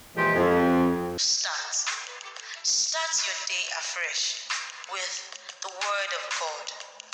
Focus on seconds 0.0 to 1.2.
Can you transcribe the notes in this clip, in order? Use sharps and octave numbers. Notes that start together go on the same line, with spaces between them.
A#2 E3 F3 G#3 G4 C5
F2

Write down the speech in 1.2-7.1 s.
start. Start your day afresh with the Word of God.